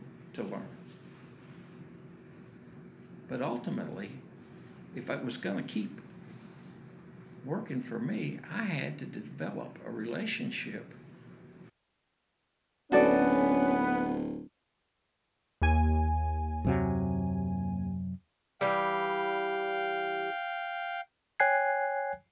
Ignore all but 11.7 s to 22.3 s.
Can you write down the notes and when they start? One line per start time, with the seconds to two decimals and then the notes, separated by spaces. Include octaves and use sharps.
12.92 D1 B3 C#4 F#4 A4 B4 D5
15.62 D#2 G#5
16.65 F#2 C3 F#3
18.61 E3 G3 F5 G5
21.40 C#5 G5 G#5 F#6 G#6 C7